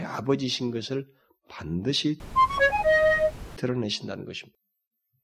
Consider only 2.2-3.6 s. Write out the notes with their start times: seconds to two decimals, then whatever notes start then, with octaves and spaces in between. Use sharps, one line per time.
2.36 C6
2.47 C#6
2.59 C#5
2.71 G#5
2.82 D#5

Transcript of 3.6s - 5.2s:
드러내신다는 것입니다.